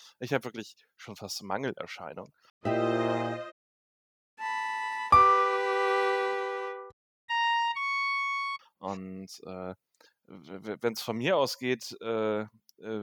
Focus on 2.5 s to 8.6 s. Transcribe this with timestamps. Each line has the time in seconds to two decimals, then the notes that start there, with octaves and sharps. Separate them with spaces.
2.65 A#2 E4 F4 G4 C5 D#5 E5
4.40 A5 B5
5.12 G4 B4 D6
7.29 A#5
7.76 C#6